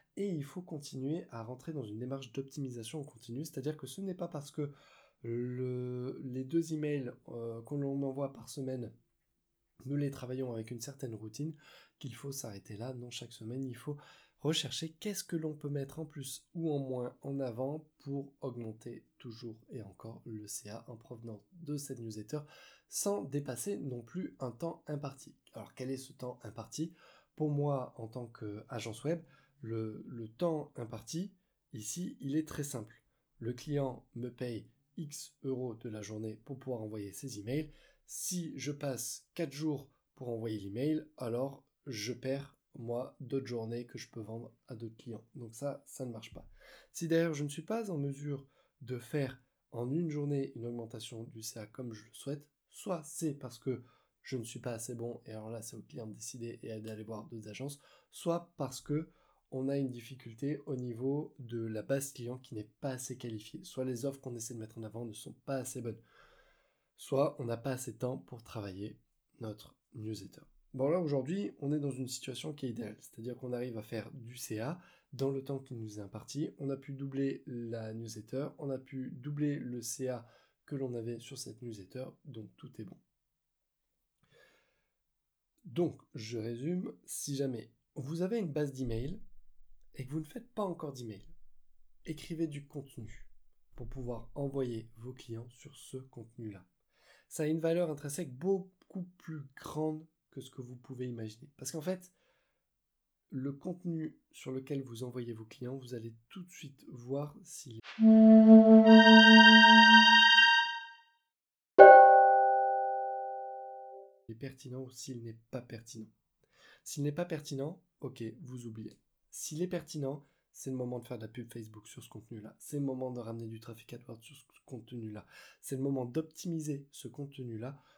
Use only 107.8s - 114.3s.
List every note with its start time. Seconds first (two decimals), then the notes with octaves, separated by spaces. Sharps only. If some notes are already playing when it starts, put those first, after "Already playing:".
107.99 A3
108.83 A#5 G6
111.78 G4 C5 D5 D#5 G5 F#6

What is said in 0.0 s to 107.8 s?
et il faut continuer à rentrer dans une démarche d'optimisation continue, c'est-à-dire que ce n'est pas parce que les deux emails euh, qu'on envoie par semaine nous les travaillons avec une certaine routine qu'il faut s'arrêter là. Non, chaque semaine, il faut rechercher qu'est-ce que l'on peut mettre en plus ou en moins en avant pour augmenter toujours et encore le CA en provenance de cette newsletter sans dépasser non plus un temps imparti. Alors quel est ce temps imparti? Pour moi, en tant qu'agence web, le, temps imparti, ici, il est très simple. le client me paye X euros de la journée pour pouvoir envoyer ses emails. Si je passe 4 jours pour envoyer l'email, alors je perds moi d'autres journées que je peux vendre à d'autres clients. Donc ça, ça ne marche pas. Si d'ailleurs je ne suis pas en mesure de faire en une journée une augmentation du CA comme je le souhaite, soit c'est parce que je ne suis pas assez bon et alors là c'est au client de décider et d'aller voir d'autres agences, soit parce que on a une difficulté au niveau de la base client qui n'est pas assez qualifiée, soit les offres qu'on essaie de mettre en avant ne sont pas assez bonnes, soit on n'a pas assez de temps pour travailler notre newsletter. Bon là aujourd'hui, on est dans une situation qui est idéale, c'est-à-dire qu'on arrive à faire du CA dans le temps qui nous est imparti, on a pu doubler la newsletter, on a pu doubler le CA que l'on avait sur cette newsletter, donc tout est bon. Donc, je résume, si jamais vous avez une base d'email et que vous ne faites pas encore d'email, écrivez du contenu pour pouvoir envoyer vos clients sur ce contenu-là. Ça a une valeur intrinsèque beaucoup plus grande que ce que vous pouvez imaginer. Parce qu'en fait, le contenu sur lequel vous envoyez vos clients, vous allez tout de suite voir s'il